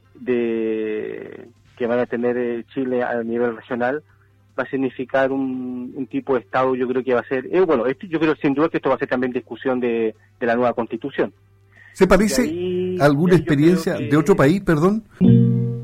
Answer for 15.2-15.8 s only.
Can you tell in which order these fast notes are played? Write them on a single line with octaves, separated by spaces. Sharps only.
F#3 A#3 B2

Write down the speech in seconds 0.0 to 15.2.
de que van a tener eh, Chile a nivel regional va a significar un, tipo de Estado, yo creo que va a ser, bueno, este, yo creo sin duda que esto va a ser también discusión de, la nueva Constitución. ¿Se parece alguna experiencia de otro país, perdón?